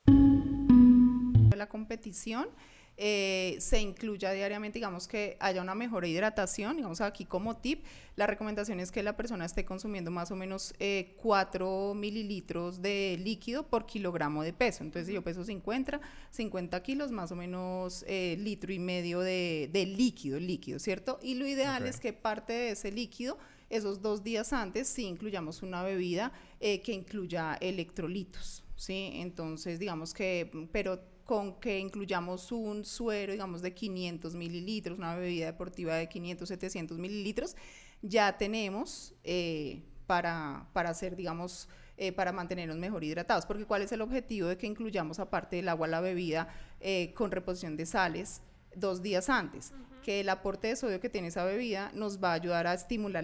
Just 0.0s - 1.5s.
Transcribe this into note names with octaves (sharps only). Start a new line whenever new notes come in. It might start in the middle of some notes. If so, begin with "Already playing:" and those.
G#1 G#2 C#4
B3
A2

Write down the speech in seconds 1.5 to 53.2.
a la competición, eh, se incluya diariamente, digamos que haya una mejor hidratación, digamos aquí como tip, la recomendación es que la persona esté consumiendo más o menos 4 eh, mililitros de líquido por kilogramo de peso, entonces si yo peso 50, 50 kilos, más o menos eh, litro y medio de, líquido, líquido, ¿cierto? Y lo ideal es que parte de ese líquido esos dos días antes sí incluyamos una bebida que incluya electrolitos, ¿sí? Entonces, digamos que, pero con que incluyamos un suero, digamos, de 500 mililitros, una bebida deportiva de 500, 700 mililitros, ya tenemos eh, para, para hacer, digamos, eh, para mantenernos mejor hidratados. Porque ¿cuál es el objetivo de que incluyamos, aparte del agua, la bebida eh, con reposición de sales? Dos días antes, que el aporte de sodio que tiene esa bebida nos va a ayudar a estimular